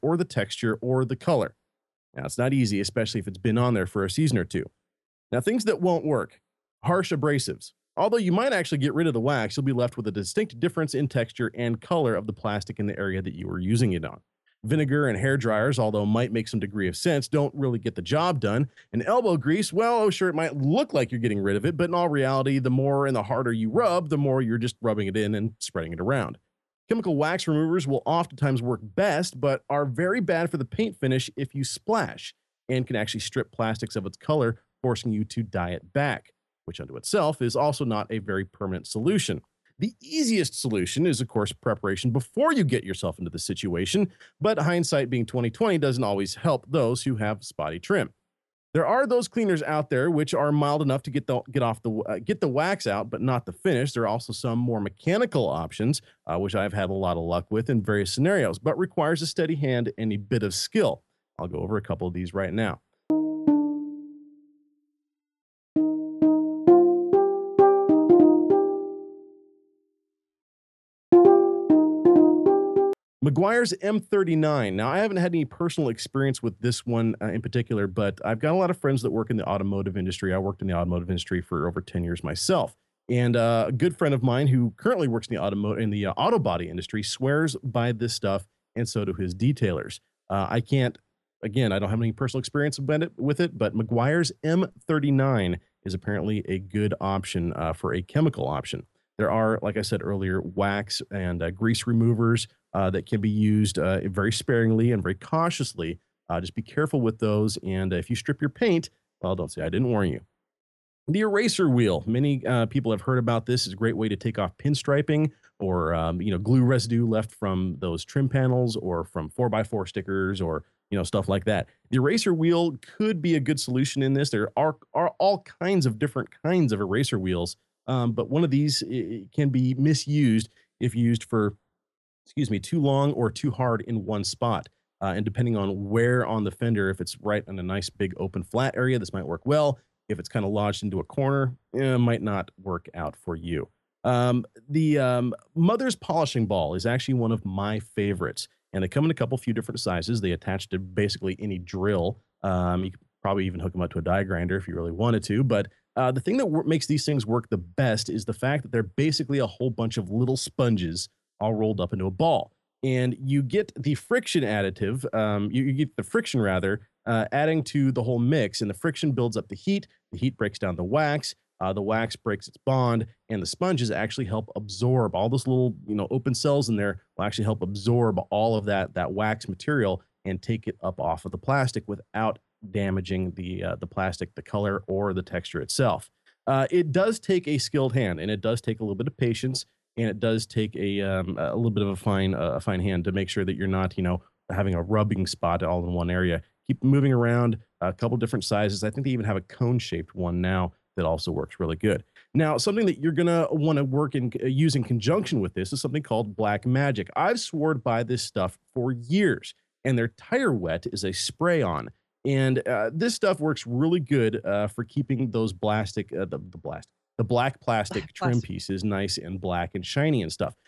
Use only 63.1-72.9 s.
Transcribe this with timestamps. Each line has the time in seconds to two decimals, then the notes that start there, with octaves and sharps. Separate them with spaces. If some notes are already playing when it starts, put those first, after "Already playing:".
Already playing: D#4
63.47 D4
65.76 D#4
66.22 D#4
66.67 F4
67.13 G4
67.59 G4
67.89 D#4
68.10 F4
68.20 D#4
68.50 G4
71.12 F4
71.25 G4
71.70 D#4
72.05 F4
72.16 D#4
72.46 G4
72.76 G4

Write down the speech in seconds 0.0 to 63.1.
or the texture or the color. Now, it's not easy, especially if it's been on there for a season or two. Now, things that won't work harsh abrasives. Although you might actually get rid of the wax, you'll be left with a distinct difference in texture and color of the plastic in the area that you were using it on. Vinegar and hair dryers, although might make some degree of sense, don't really get the job done. And elbow grease, well, oh, sure, it might look like you're getting rid of it, but in all reality, the more and the harder you rub, the more you're just rubbing it in and spreading it around. Chemical wax removers will oftentimes work best, but are very bad for the paint finish if you splash and can actually strip plastics of its color, forcing you to dye it back, which unto itself is also not a very permanent solution. The easiest solution is, of course, preparation before you get yourself into the situation, but hindsight being 2020 doesn't always help those who have spotty trim. There are those cleaners out there which are mild enough to get the get off the uh, get the wax out, but not the finish. There are also some more mechanical options, uh, which I've had a lot of luck with in various scenarios, but requires a steady hand and a bit of skill. I'll go over a couple of these right now.